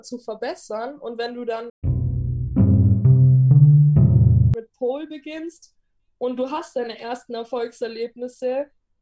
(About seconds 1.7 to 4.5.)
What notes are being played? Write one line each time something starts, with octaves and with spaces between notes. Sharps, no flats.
F1 B1
F#2 A2 G3 C4
C3
D3
E2 A2 C3 F#3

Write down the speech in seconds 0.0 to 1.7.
zu verbessern. Und wenn du dann